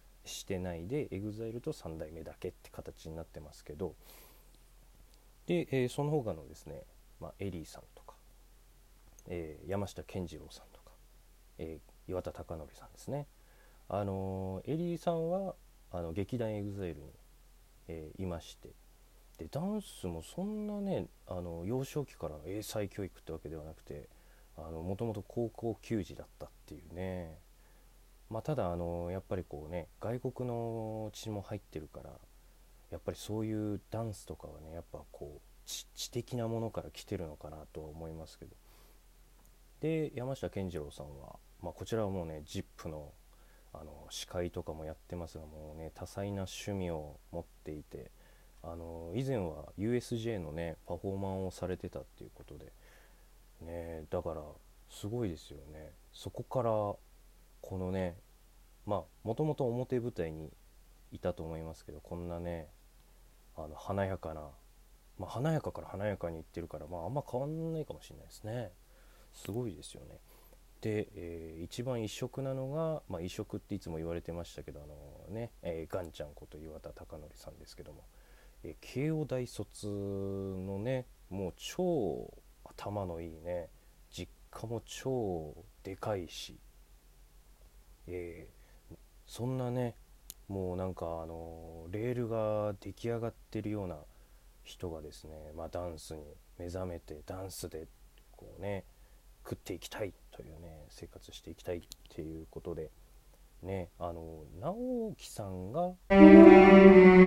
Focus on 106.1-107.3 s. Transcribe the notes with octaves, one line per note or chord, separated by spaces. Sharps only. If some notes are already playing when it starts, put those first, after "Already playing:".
Already playing: G3
D#4
E4
G3 F#4
F#3 F#4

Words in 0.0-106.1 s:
してないで EXILE と3代目だけって形になってますけど で、えー、その他のですね、まあ、エリーさんとか、えー、山下健二郎さんとか、えー、岩田貴則さんですねあのエリーさんは あの劇団 EXILE に、えいまして。でダンスもそんなねあの幼少期からの英才教育ってわけではなくてもともと高校球児だったっていうね。まあ、ただあのやっぱりこうね外国の血も入ってるからやっぱりそういうダンスとかはねやっぱこう知的なものから来てるのかなとは思いますけど。で山下健二郎さんは、まあ、こちらはもうね ZIP の あの司会とかもやってますがもうね多彩な趣味を持っていて あの以前は USJ のねパフォーマンをされてたっていうことで ねだからすごいですよね。そこからこのねまあもともと表舞台にいたと思いますけどこんなねあの華やかな、まあ、華やかから華やかにいってるから、まあ、あんま変わんないかもしれないですね。すごいですよね。で、えー、一番異色なのが、まあ、異色っていつも言われてましたけどあのね、えー、ガンちゃんこと岩田貴則さんですけども、えー、慶応大卒のねもう超頭のいいね実家も超でかいし、えー、そんなねもうなんかあのレールが出来上がってるような人がですね、まあ、ダンスに目覚めてダンスでこうね食っていきたいというね生活していきたいっていうことでねあの直樹さんが、